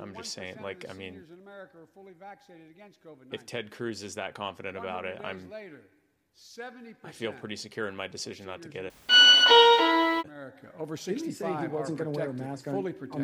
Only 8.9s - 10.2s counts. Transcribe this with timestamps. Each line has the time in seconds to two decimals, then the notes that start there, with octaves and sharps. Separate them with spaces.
9.11 F#6
9.48 A#4
9.82 E4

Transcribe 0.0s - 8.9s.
I'm just saying, like, I mean, seniors in America are fully vaccinated against COVID-19. if Ted Cruz is that confident about it, 100 days I'm later, 70% I feel pretty secure in my decision not to get it.